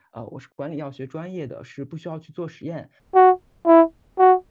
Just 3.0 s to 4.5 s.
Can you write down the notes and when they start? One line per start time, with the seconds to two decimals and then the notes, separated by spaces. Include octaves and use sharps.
3.15 F#4
3.66 E4
4.18 F#4